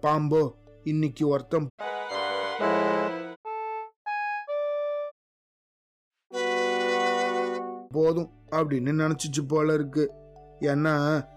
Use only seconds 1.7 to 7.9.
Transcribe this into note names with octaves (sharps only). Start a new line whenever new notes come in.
G#3 A#4 B4 F#5
G2 C6
A2 F3 G#3 E4
A4
G#5
D5
G3 B3 F#4 B4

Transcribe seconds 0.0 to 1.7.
பாம்போ இன்னைக்கு ஒருத்தன்